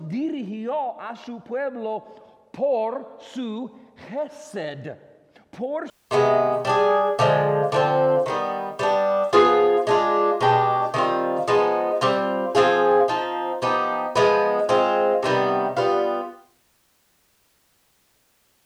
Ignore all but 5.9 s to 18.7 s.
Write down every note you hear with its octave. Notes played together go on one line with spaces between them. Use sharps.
C3 D#3 G#3 B3
G3 D4 G#4
D3 F3 G#3
D3 F3 C4
D#3 G3 B3
G3 B3 D4
F3 B3 F4 G#4
G#3 D4 F4
B2 G#3 D4 G4
D#3 G3 C4 F4
F3 G#3 B3 D#4
G3 C4 F4
F3 C4 F4 G#4
F3 C4 D#4
F3 B3 D#4 G4
F3 G#3 B3
G#3 C4 F4
C3 D#3 G3 B3
G3 B3 F4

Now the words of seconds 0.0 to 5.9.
dirigió a su pueblo por su Gesed, por